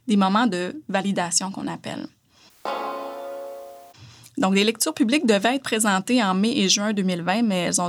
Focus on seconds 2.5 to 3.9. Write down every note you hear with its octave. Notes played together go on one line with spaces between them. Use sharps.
B3 C#4 F4 A4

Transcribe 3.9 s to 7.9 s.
Donc, les lectures publiques devaient être présentées en mai et juin 2020, mais elles ont